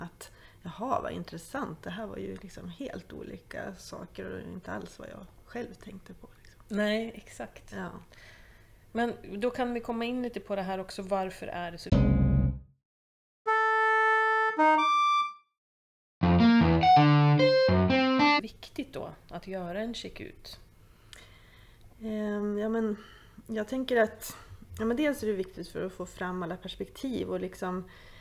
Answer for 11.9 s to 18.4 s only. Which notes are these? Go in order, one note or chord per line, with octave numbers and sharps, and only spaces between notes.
F#1 C2 G#3
A4
D#4
D6
F2
A#3
E2
F#5
D3
C5
F#2
C4
D4